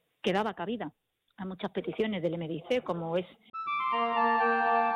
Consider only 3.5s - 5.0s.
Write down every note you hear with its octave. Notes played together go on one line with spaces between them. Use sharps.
E6
D6
C6
A#3 A#5
A#3 A5
A#3 G5
A#3 A5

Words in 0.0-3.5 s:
que daba cabida a muchas peticiones del MDIC, como es